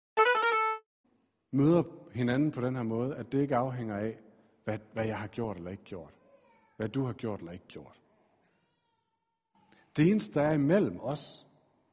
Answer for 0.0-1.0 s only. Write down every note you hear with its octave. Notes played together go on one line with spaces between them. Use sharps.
A4
B4
A4
A#4
A4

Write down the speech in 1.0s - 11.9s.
møder hinanden på den her måde, at det ikke afhænger af, hvad, hvad jeg har gjort eller ikke gjort. Hvad du har gjort eller ikke gjort. Det eneste, der er imellem os,